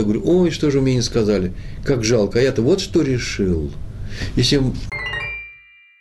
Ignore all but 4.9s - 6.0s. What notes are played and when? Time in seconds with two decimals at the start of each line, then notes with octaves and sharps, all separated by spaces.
4.92 C7
4.99 B6
5.06 F7
5.13 A#6
5.20 D7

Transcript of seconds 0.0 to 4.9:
говорю, ой, что же мне не сказали, как жалко, а я-то вот что решил– если